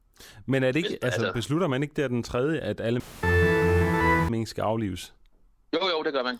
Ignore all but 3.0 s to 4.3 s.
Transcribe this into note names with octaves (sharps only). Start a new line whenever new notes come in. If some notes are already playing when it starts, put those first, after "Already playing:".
F2 A4
E3
F2
E3
A4
E2 B4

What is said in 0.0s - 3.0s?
Men er det ikke, Hvis, altså, altså, beslutter man ikke der den tredje, at alle